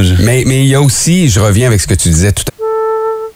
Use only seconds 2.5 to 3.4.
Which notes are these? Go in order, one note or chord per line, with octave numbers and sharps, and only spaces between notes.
A4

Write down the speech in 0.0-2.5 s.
je- Mais mais il y a aussi, je reviens avec ce que tu disais tout